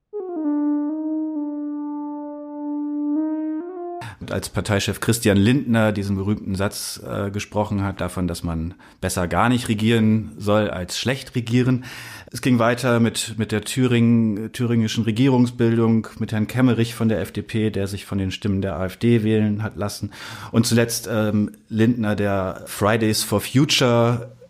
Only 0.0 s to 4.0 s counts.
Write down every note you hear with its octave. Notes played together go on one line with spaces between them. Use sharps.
G#4
F#4
F4
D#4
D4
D#4
D4
D#4
F4
F#4
F4